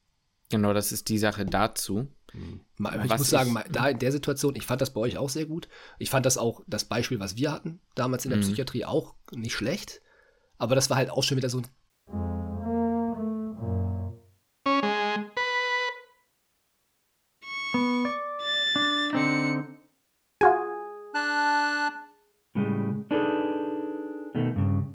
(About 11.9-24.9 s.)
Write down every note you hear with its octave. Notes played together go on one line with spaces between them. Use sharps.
F2 G#3
A#3
A3
F#2 A#2
C#4
G#3
B4
C#6
B3
D5
A6
D4
D3 C4 D4 D#4 C#7
F4 F#4 G#4 G#5
D4 A5 F#6
A2 C#3 G3 G#3
D4 D#4 G#4 A4 B4
B2 D#3 A3
G2 C#3